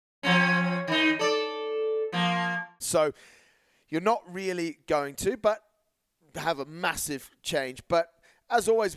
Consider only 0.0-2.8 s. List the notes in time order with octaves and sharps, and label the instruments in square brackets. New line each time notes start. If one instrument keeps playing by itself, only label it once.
[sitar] F3 C4 C#4
D#3 D#4
A4 D5
F3 A#3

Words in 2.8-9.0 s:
So you're not really going to, but have a massive change. But as always